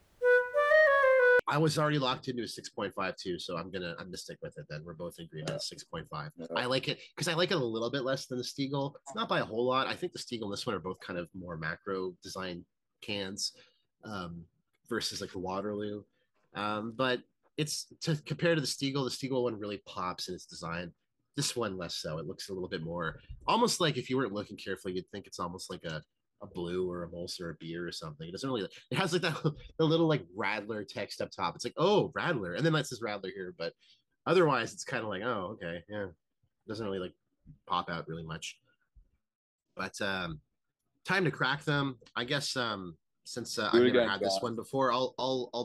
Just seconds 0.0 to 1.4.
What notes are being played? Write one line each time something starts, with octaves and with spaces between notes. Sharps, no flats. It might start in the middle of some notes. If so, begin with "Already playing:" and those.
B4
D5
D#5
C#5
C5
B4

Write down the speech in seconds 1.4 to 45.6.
I was already locked into a six point five too, so I'm gonna I'm gonna stick with it. Then we're both in agreement. Yeah. Six point five. Yeah. I like it because I like it a little bit less than the Stiegl. It's not by a whole lot. I think the Stiegl and this one are both kind of more macro design cans um, versus like the Waterloo. Um, but it's to compare to the Stiegl, the Stiegl one really pops in its design. This one less so. It looks a little bit more almost like if you weren't looking carefully, you'd think it's almost like a a blue or a Molson or a beer or something. It doesn't really. It has like that the little like Radler text up top. It's like oh Radler, and then that says Radler here, but otherwise it's kind of like oh okay yeah. It doesn't really like pop out really much. But um, time to crack them. I guess um, since uh, I've never again, had this one before, I'll I'll I'll